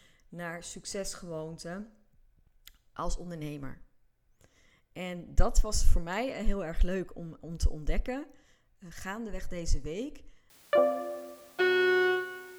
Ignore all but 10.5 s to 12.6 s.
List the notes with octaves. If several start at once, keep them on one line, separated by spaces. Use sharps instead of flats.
C4 F4 D5
C3 F#4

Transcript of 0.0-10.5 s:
naar succesgewoonten als ondernemer. En dat was voor mij heel erg leuk om, om te ontdekken. Uh, gaandeweg deze week,